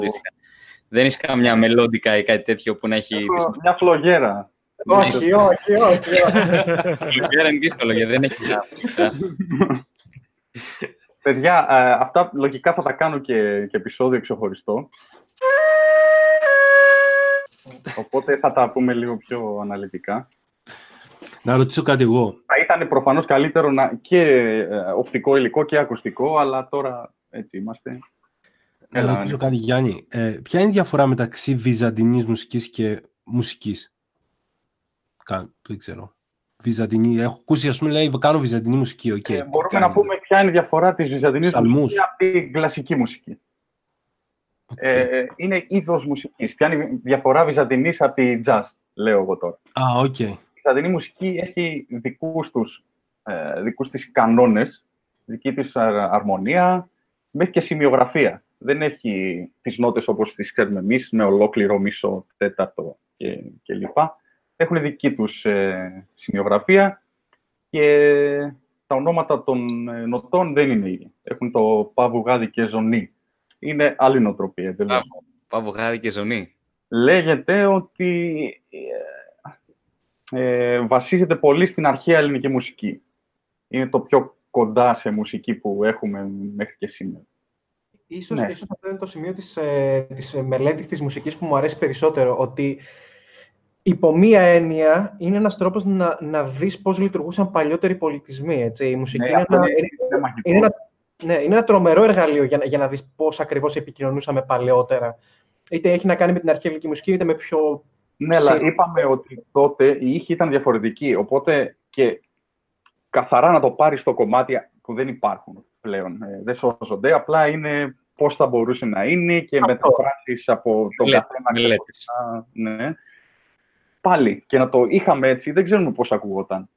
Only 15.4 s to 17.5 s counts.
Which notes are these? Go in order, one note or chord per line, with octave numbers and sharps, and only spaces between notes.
C5
C#5
D#5
D#5
C#5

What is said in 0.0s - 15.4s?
αντίστοιχα. Δεν έχει καμιά μελόντικα ή κάτι τέτοιο που να έχει... τις- Έχω μια φλογέρα. όχι, όχι, όχι. Ολυμπιάρα είναι δύσκολο γιατί δεν έχει Παιδιά, ε, αυτά λογικά θα τα κάνω και, και επεισόδιο ξεχωριστό.